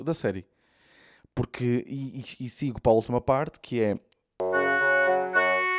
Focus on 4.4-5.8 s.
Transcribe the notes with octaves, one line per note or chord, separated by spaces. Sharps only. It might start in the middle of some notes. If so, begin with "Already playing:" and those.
Already playing: F#2
C#3 F#4
C#3
F#3
F#2 F#4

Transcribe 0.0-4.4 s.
da série. Porque, e, e, sigo para a última parte, que é.